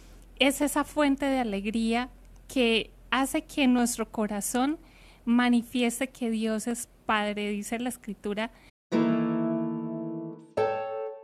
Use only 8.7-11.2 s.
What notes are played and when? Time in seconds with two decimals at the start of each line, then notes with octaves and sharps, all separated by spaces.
8.92 D#3 E3 A3 A#3 E4
10.57 A4 C#5 G5 A5